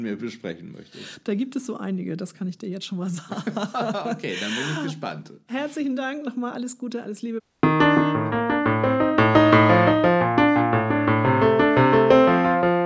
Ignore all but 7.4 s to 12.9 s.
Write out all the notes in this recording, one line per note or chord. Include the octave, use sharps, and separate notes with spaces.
D#3
D4
D#3
A2
A#3
D4
A2
C4
D#4
A2
D#4
A2
F3
D#4
F3
A#2
D4
A#2
A2
D4
A2
C3
A3
D4
C3
A3
C4
F3
F4
F3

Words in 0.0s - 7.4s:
mir besprechen möchtest. Da gibt es so einige, das kann ich dir jetzt schon mal sagen. okay, dann bin ich gespannt. Herzlichen Dank, nochmal alles Gute, alles Liebe,